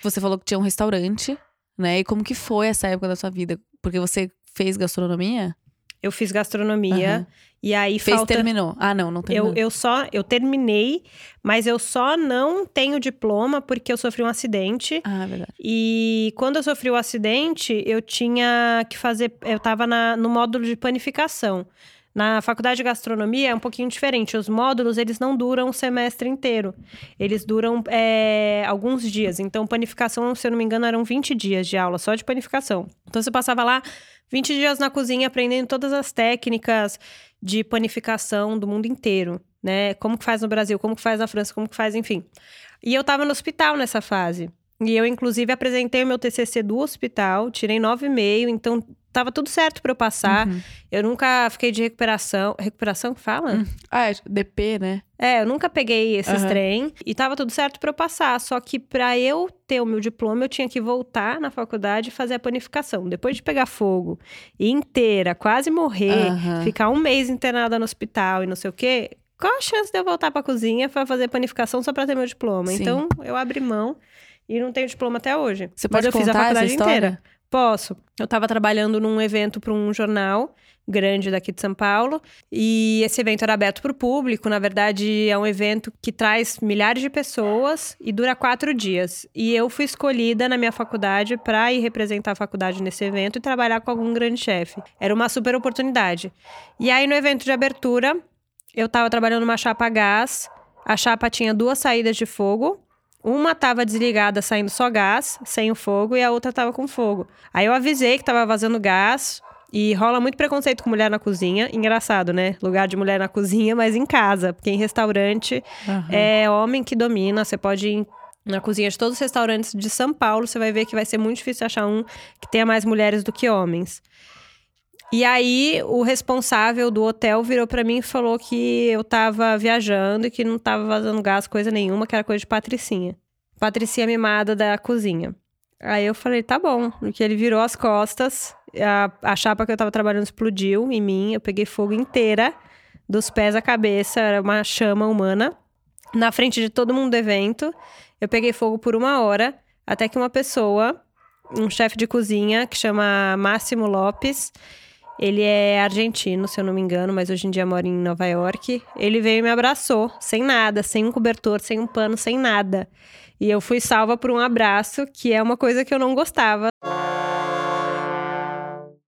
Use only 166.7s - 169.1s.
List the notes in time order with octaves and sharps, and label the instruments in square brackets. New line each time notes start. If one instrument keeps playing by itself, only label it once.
[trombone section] D3 F3 [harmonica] C5 C#5 F5